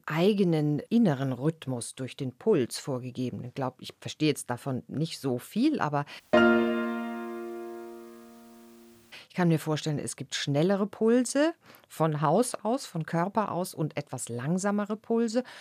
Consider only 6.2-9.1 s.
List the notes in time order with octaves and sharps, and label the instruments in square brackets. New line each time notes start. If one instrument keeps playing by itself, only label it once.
[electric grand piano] A#3 F4 [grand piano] D#5 F6